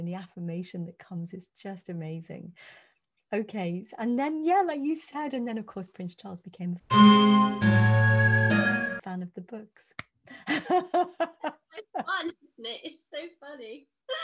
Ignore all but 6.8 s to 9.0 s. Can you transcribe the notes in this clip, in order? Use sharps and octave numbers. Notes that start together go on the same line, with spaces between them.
C3 G#3 C6
A2 F#3 G#6
F#3 A#3 D#5